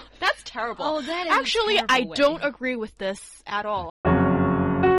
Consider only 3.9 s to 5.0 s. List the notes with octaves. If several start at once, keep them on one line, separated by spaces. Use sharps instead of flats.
F#1 F2 C#3 F#3 C#4 F#4
F#4